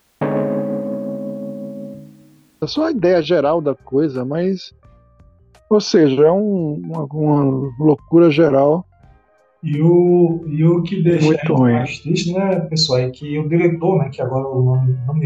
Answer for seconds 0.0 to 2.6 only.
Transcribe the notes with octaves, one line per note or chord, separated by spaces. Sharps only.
D3 G#3 B3 C4 D#4 C#5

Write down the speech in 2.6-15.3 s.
É só a ideia geral da coisa, mas. Ou seja, é um, uma, uma, loucura geral. E o, e o que deixa Muito ruim. mais triste, né, pessoal, é que o diretor, né, que agora o nome não me